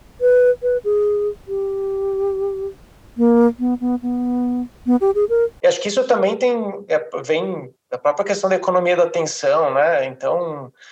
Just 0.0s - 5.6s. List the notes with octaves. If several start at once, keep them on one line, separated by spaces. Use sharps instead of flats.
B4
B4
G#4
G4
A#3
B3
B3
B3
B3
G4
G#4
A#4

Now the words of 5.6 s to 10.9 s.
E acho que isso também tem, é, vem da própria questão da economia da atenção, né? Então,